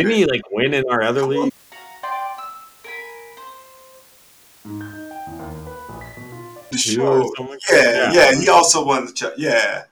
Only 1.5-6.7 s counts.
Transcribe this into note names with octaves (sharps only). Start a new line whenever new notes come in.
F#4 F5 A#5
D4 D5 G5 C6
E6
A#4 G#5 B5
C5
G#2
G6
D#4
G5
E2
D#2
B4
A#1
B6
B2
F4
D5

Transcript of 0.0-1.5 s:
Didn't he like win in our other league